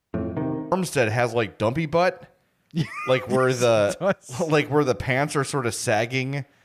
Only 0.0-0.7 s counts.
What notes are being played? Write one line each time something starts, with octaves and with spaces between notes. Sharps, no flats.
F2 A2
C3 D#3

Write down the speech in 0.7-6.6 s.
Armstead has like dumpy butt, like where the like where the pants are sort of sagging